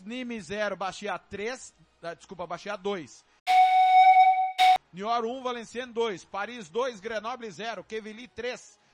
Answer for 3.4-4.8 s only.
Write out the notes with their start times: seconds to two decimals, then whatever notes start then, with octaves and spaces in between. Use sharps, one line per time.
3.48 F#5
4.59 F#5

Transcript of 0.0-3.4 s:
Nîmes 0, Bastia 3. Ah, desculpa, Bastia 2.